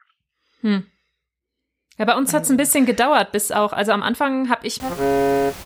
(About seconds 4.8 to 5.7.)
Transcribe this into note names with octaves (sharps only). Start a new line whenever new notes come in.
C4
F3
C#3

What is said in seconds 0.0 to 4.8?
Hm. Ja, bei uns hat es ein bisschen gedauert, bis auch, also am Anfang habe ich